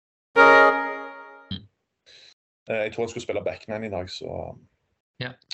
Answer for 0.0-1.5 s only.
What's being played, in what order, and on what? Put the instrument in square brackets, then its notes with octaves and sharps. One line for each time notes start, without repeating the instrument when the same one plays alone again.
[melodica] C#4 G#4 D#5 [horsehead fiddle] A#4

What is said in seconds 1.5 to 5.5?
Mm. Eh, jeg tror jeg skulle spille backman i dag, så ja.